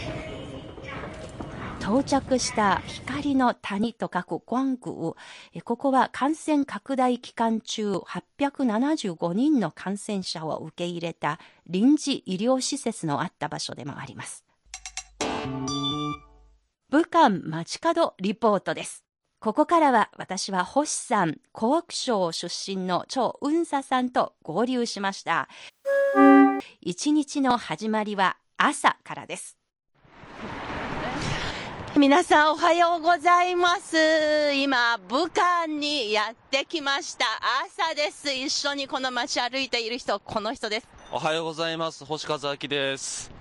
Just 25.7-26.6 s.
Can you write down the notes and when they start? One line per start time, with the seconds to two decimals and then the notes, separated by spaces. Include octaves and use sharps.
25.86 C#5
26.15 C#4 G4